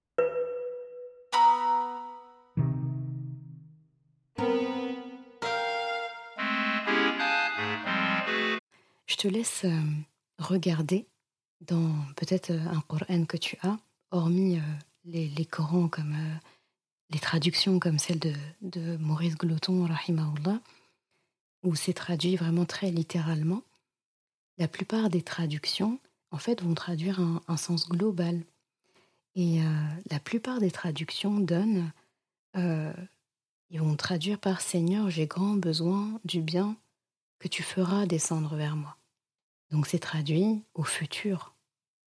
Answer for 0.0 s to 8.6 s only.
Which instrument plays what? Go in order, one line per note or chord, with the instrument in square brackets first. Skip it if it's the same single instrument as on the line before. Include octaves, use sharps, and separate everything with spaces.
[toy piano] B4
[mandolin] B3 A#5 B5 E6
[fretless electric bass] C3 D#3
[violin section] B3 [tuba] C4 [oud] A#4
[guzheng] A#4 G5 [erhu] F5
[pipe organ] G#3 A3 C4
G#3 B3 C#4 E4 G4 G#4
F5 G#5 A5 D#6 F#6 G6
G#2 A3 G#4
F3 G3 G#3 C4
A3 F#4 G#4 B4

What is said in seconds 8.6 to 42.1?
Je te laisse euh, regarder dans peut-être un Coran que tu as, hormis les, les Corans comme traductions comme celle de, de Maurice Gloton, rahimahullah, où c'est traduit vraiment très littéralement, la plupart des traductions, en fait, vont traduire un, sens global. Et euh, la plupart des traductions donnent, euh, ils vont traduire par Seigneur, j'ai grand besoin du bien que tu feras descendre vers moi. Donc c'est traduit au futur.